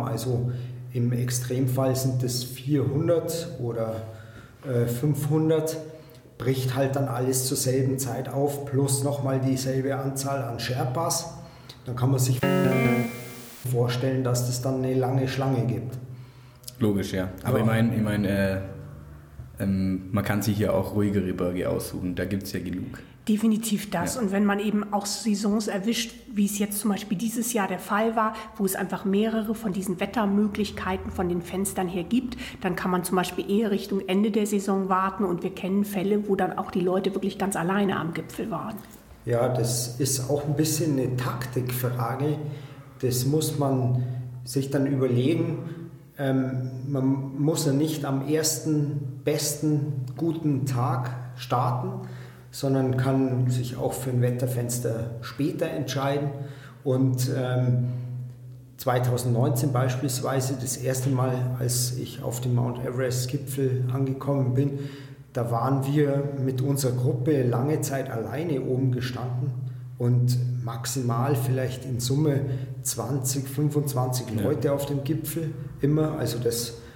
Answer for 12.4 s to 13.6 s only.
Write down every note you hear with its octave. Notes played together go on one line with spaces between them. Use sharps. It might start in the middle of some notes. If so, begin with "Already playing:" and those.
C#3 F#3
C3
A#3
B2